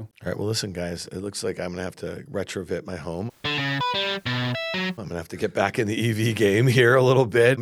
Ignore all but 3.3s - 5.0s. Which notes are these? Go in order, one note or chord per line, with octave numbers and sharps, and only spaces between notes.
D3
C#3
B4
G3
B2
E5
F#3